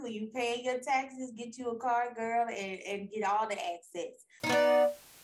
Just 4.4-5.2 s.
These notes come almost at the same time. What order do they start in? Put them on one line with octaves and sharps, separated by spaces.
D#4 E4 B3 D5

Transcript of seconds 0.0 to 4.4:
When you pay your taxes, get you a card, girl, and, and get all the access